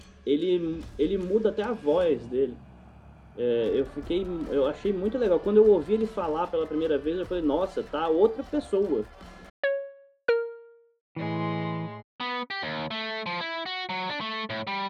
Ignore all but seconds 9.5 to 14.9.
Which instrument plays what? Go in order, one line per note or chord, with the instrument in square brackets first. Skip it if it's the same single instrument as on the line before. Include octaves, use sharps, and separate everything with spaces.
[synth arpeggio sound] C#5
A#4 F6
[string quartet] A2 G#3 C6 [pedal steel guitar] E3
[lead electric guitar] B3
G4
D#2
A3
F3
E4
F#4
F#3
D4
A3
A2
G3